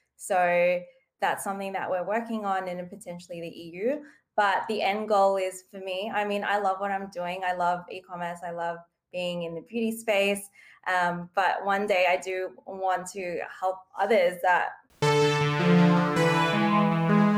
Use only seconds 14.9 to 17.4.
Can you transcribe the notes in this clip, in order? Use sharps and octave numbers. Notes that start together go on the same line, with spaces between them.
D3 A4
D3
D3
F3
D3
D3
E3 B4
E3
G#3
E3
E3
G#3